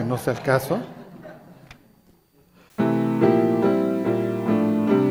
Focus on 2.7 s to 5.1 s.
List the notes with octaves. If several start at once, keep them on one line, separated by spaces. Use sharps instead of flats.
C3 E3 A3
A#2 F3 A#3 E4 G4
G3 C4 E4
A#2 G3 A#3 E4
A2 F3 A3 D4
C3 G3 D4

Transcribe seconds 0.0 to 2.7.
no sea el caso.